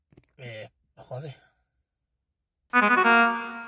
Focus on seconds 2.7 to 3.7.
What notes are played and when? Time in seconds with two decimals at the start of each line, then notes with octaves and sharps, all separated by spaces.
2.75 B3
2.82 G#3
2.89 B3
2.97 F#4
3.04 A#3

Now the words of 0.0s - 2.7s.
Eh, joder